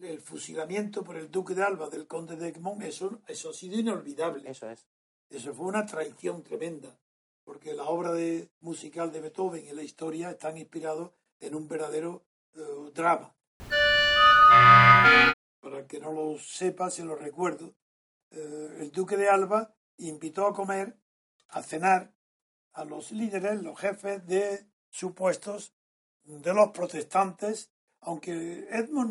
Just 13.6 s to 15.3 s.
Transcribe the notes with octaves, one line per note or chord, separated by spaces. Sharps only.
D5 F#6
D#6
B2 G3 F5
B3 C#4 A#4 F6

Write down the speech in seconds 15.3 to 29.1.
Para que no lo sepa, se lo recuerdo. el duque de Alba invitó a comer, a cenar, a los líderes, los jefes de supuestos de los protestantes, aunque Edmund